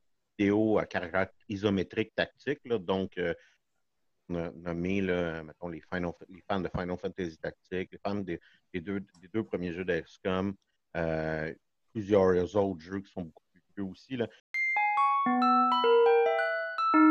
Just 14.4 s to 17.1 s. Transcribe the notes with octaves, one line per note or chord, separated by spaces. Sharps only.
C7
G#5
C#6
B3
E6
B5
A#4
G5
E5
F#6
E6
D#4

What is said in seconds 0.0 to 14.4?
vidéo à caractère isométrique tactique, donc euh, mettons, les, fans de Final Fantasy Tactique, les fans des, deux, premiers jeux de XCOM, euh, plusieurs autres jeux qui sont beaucoup plus vieux aussi,